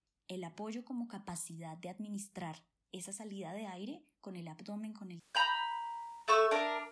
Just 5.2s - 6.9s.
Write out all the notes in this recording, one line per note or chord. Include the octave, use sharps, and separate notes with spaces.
A#5 B5 G6
A3 A4 C#6 E6
D4 A#4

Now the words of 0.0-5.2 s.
El apoyo como capacidad de administrar esa salida de aire con el abdomen, con el